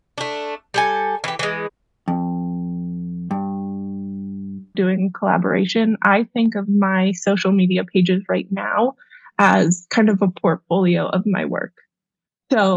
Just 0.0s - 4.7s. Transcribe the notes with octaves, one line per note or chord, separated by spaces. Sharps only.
A3 D4
G3 A4 G#5
E3 G4
E3 G#3
F2
G2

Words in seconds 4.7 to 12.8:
doing collaboration. I think of my social media pages right now as kind of a portfolio of my work. So